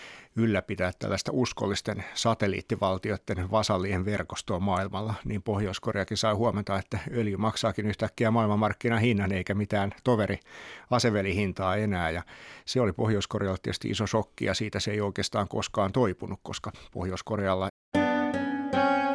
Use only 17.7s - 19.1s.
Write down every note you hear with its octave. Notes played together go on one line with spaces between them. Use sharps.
B3 D4
C#4
C4 C#4